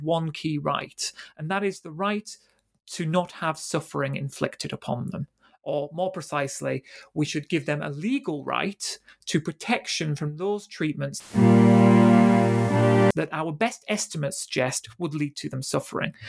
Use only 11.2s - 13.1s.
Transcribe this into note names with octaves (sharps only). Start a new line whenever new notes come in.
A#2 G3 A#3
A#2 G3 D4 G4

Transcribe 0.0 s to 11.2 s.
one key right, and that is the right to not have suffering inflicted upon them or more precisely, we should give them a legal right to protection from those treatments